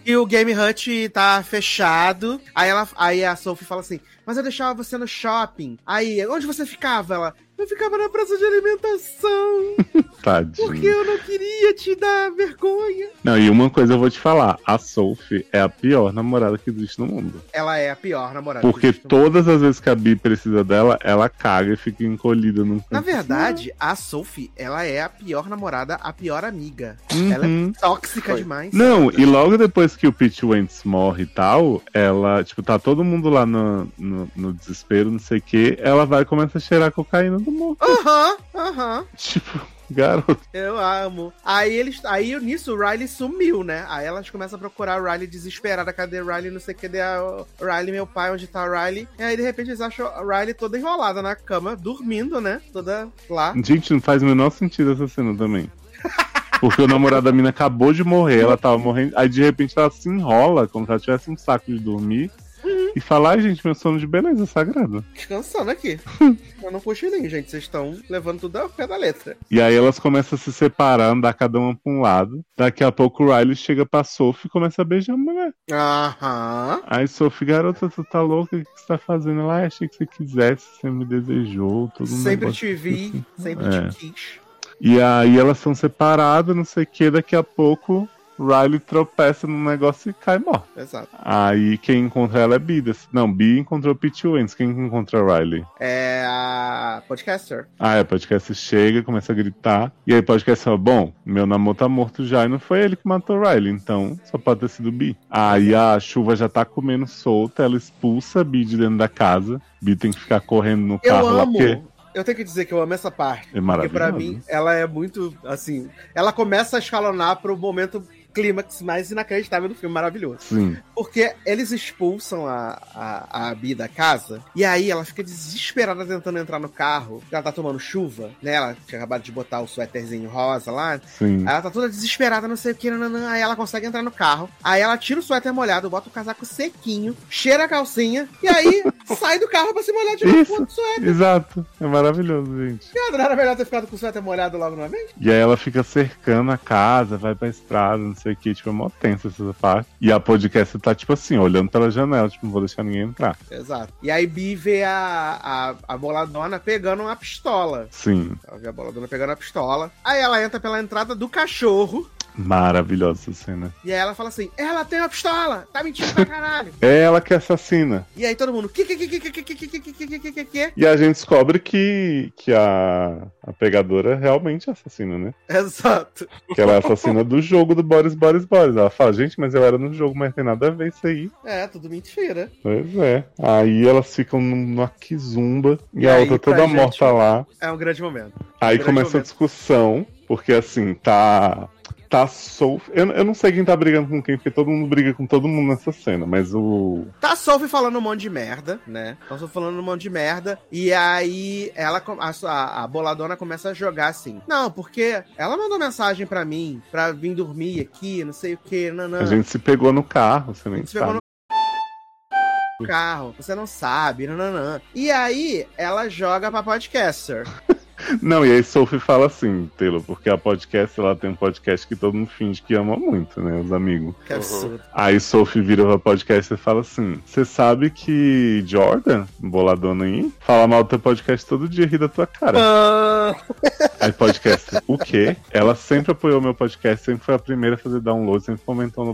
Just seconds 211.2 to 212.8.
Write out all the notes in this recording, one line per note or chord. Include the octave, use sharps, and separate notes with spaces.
A5
G5